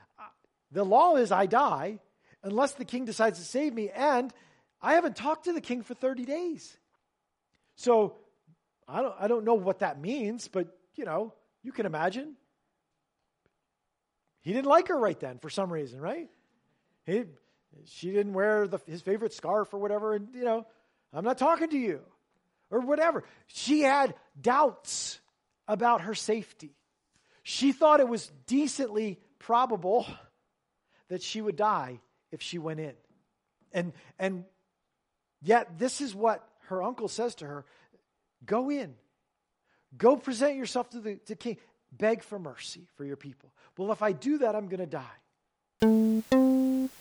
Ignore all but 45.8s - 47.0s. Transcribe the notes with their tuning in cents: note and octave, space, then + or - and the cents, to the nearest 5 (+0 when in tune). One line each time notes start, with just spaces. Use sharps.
A3 +5
C4 +0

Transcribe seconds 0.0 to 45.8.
uh, the law is I die unless the king decides to save me. And I haven't talked to the king for 30 days. So I don't, I don't know what that means, but, you know, you can imagine. He didn't like her right then for some reason, right? He, she didn't wear the, his favorite scarf or whatever, and, you know, I'm not talking to you, or whatever. She had doubts about her safety. She thought it was decently probable that she would die if she went in. And, and yet, this is what her uncle says to her go in, go present yourself to the to king, beg for mercy for your people. Well, if I do that, I'm going to die.